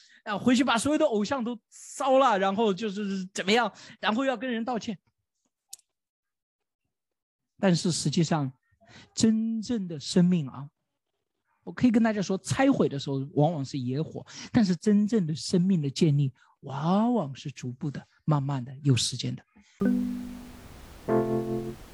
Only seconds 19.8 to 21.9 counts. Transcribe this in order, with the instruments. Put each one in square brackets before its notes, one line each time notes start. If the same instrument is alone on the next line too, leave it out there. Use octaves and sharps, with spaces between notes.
[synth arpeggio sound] G3 B3
[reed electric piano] C3 A3 F4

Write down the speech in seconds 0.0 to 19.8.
啊，回去把所有的偶像都烧了，然后就是怎么样，然后要跟人道歉。但是实际上，真正的生命啊！我可以跟大家说，拆毁的时候往往是野火，但是真正的生命的建立往往是逐步的、慢慢的、有时间的，